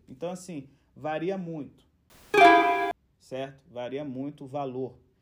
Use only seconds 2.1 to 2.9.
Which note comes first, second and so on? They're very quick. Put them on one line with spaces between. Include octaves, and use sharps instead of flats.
G#4 G4 F5 E4